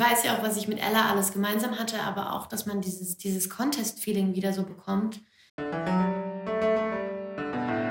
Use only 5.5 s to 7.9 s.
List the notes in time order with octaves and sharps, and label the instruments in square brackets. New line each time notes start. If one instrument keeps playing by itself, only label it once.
[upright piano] D3
E3
F#3
G3
A3
A3
A3
G3
D3
B2
A2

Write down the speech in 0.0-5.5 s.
weiß ja auch, was ich mit Ella alles gemeinsam hatte, aber auch, dass man dieses, dieses Contest-Feeling wieder so bekommt